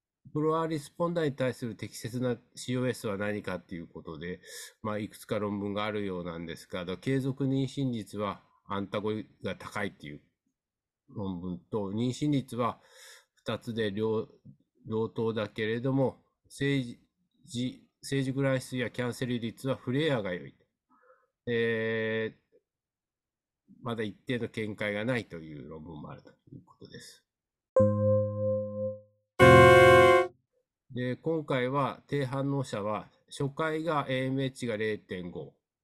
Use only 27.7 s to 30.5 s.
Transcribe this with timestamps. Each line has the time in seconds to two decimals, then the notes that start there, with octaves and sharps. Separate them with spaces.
27.76 G#2 C5
29.40 F2 A2 C3 F4 F#4 C5